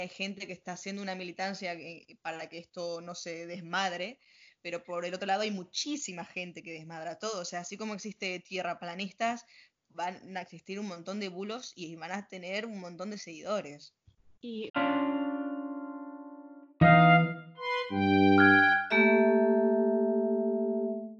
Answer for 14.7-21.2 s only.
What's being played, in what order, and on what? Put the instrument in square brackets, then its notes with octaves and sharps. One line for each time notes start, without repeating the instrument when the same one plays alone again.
[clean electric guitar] C#4 D4 F4
[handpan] E3 [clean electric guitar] D#4 D#5 [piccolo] F5
[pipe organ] B4 C6
[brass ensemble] G2 [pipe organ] G5
[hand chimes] F6 F#6 G#6
[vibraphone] A3 A#3 G4 A4 E5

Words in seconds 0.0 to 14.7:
hay gente que está haciendo una militancia para que esto no se desmadre, pero por el otro lado hay muchísima gente que desmadra todo. O sea, así como existe tierraplanistas, van a existir un montón de bulos y van a tener un montón de seguidores. Y